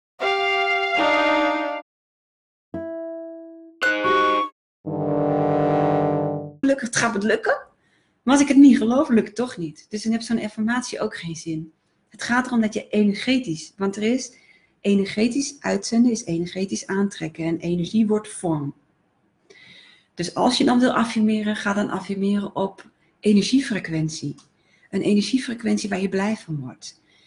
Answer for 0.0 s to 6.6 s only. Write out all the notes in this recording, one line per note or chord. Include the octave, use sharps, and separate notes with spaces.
G4 F5
D4 D#4
E4
D#4 C5 F#6
F#4 G4 D#5 C#6
G2 D3 D#3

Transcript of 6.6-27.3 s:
lukken, het gaat wel lukken. Maar als ik het niet geloof, lukt het toch niet. Dus dan heb zo'n affirmatie ook geen zin. Het gaat erom dat je energetisch, want er is energetisch uitzenden is energetisch aantrekken en energie wordt vorm. Dus als je dan wil affirmeren, ga dan affirmeren op energiefrequentie. Een energiefrequentie waar je blij van wordt.